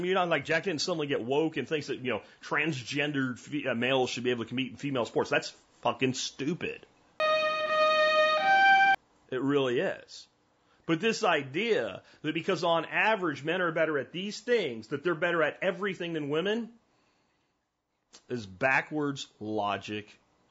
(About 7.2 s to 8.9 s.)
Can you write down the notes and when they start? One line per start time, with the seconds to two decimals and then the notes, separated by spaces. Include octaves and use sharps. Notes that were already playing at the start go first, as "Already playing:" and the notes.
Already playing: D#5
7.68 D#5
8.41 G5